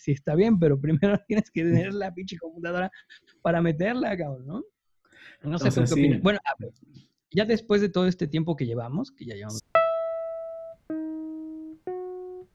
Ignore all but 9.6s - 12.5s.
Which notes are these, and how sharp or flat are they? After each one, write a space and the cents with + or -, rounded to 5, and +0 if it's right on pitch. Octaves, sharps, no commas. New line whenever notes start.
E5 -5
D#4 +25
F#4 -20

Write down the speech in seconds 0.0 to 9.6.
sí está bien, pero primero tienes que tener la pinche computadora para meterla, cabrón, ¿no? No sé qué opinas. Bueno, a ver, ya después de todo este tiempo que llevamos, que ya llevamos.